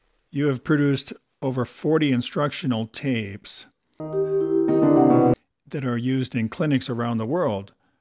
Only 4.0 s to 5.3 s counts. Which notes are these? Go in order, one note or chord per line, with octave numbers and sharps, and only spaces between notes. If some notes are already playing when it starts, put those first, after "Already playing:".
Already playing: D#3 D#4
G4
E4
D#3 D#4 E4
D3 D4
C3 C4 F#5
B2 B3